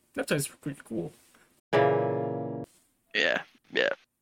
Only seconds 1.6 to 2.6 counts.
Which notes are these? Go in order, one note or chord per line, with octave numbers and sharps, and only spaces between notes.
A#2 C#3 E3 A#3